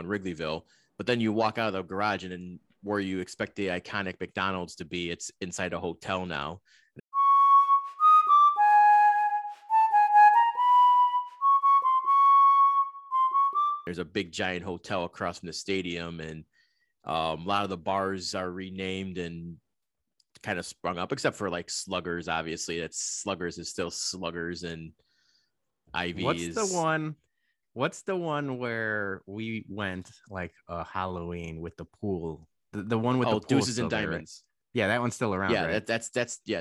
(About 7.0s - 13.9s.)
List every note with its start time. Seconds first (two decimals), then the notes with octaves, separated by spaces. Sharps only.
7.14 C#6
8.01 D#6
8.28 D6
8.57 G#5
9.71 A5
9.92 G#5
10.13 G#5
10.35 A#5
10.56 B5
11.42 C#6
11.63 C#6
11.83 C6
12.06 C#6
13.12 C6
13.33 C#6
13.54 D6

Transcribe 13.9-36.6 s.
there's a big giant hotel across from the stadium, and um, a lot of the bars are renamed and kind of sprung up, except for like Sluggers. Obviously, that's Sluggers is still Sluggers, and Ivy What's is the one? What's the one where we went like a Halloween with the pool? The, the one with Oh, the Deuces and. Diamonds. Yeah, that one's still around. yeah, right? that, that's that's yeah,